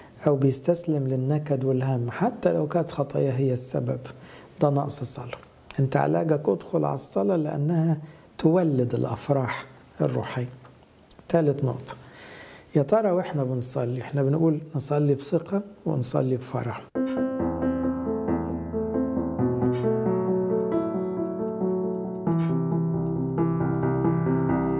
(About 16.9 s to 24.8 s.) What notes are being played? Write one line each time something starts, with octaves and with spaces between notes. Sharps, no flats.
C4
C4
E2
C4
C4
A3
E2
E2
A3
C4
E2
B2
B2
A3
F#3
F#3
A3
E4
F#3
E4
A3
F#3
A3
F#3
E3
C3
E3
C2
C3
E3
C2
C2
E3
C3
C2